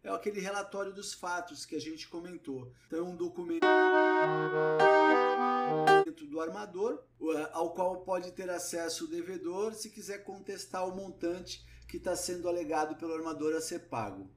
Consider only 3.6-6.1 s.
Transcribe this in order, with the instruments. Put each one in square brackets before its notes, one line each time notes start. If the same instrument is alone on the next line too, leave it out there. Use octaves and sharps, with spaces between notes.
[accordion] D#4 [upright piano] F#4
[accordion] D#4
D#3
D#3
[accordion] D#4 [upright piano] G4
[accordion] B3
B3
D#3
[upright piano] G4